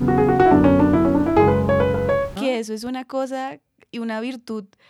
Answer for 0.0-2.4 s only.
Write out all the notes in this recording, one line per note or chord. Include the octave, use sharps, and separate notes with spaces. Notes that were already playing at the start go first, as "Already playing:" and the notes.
Already playing: E2 C#3 F#3 B3
F#4
G#4
F#4
F#4
E4
F#2 D3 F#3 B3 D4
C#4
D4
E4
C#4
D4
E4
F#2 C#3 G#3 G#4
B4
C#5
B4
B4
C#5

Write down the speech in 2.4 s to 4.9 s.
que eso es una cosa y una virtud